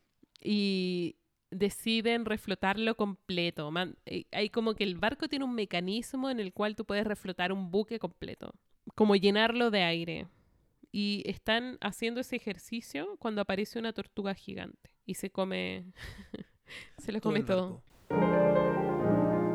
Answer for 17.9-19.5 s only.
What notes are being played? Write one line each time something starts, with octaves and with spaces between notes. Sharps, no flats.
D3 F3 G#3 A#4
C5
D5
C5
C5
A#4
G4
F4
A#2 F3 G#3 D#4
D4
D#4
F4